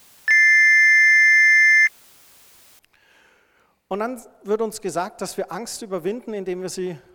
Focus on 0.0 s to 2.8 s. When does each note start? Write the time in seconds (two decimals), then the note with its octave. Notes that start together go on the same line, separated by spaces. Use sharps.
0.28 A6 C7